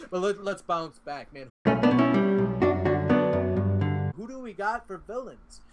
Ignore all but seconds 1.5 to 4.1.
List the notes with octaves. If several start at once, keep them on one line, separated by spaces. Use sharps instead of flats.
B1 A3 C#4
B3 D4
B2
C#4 E4
G3
B1
F#2 D4 F#4
D3 D4 F#4
F#3 B3 D4
F#2
G2
D3